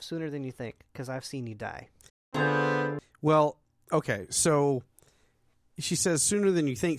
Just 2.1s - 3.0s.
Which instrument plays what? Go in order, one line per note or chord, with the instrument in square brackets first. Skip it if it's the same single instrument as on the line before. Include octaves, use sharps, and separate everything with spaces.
[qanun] D3 A#5 [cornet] B3 [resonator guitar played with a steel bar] C4 F4 G#4 [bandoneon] C5